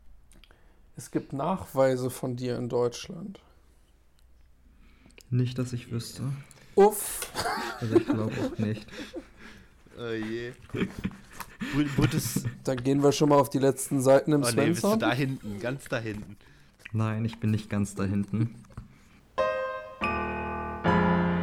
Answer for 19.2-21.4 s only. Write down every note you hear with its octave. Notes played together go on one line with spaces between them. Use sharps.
C5 D#5
D#1 D6 D#7
F1 A#1 F2 G#3 B5